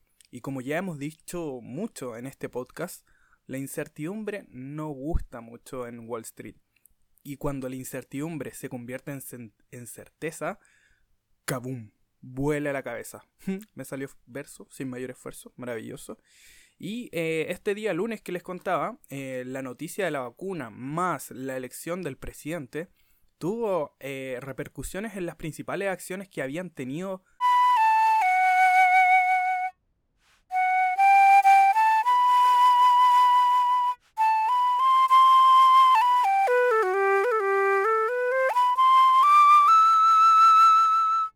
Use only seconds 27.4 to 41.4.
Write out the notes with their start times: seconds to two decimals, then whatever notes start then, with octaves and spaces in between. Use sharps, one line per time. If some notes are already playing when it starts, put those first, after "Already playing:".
Already playing: B5
27.77 A5
28.22 F#5
30.52 F#5
30.97 G5
31.44 G5
31.74 A5
32.05 B5
34.18 A5
34.49 B5
34.79 C6
35.09 C6
35.95 A5
36.01 B5
36.24 G5
36.47 B4
36.71 A4
36.83 F#4
36.94 G4
37.24 B4
37.31 A4
37.40 G4
37.85 A4
38.08 B4
38.32 C5
38.50 A5
38.54 B5
38.77 C6
39.23 D6
39.68 E6